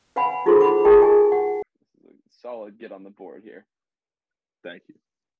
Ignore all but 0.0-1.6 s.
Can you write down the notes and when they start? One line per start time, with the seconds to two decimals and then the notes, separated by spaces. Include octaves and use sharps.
0.16 B4 F5 F#5 G#5 B5
0.46 D#4 F4 G#4 A4 C5 C6
0.60 E4 F#5 B5 D6
0.85 G4 G#4 A#4 D#5 G5 A5
1.02 G#4 D#5 G#5
1.32 F#5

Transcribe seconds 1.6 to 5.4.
this is a solid get on the board here. thank you.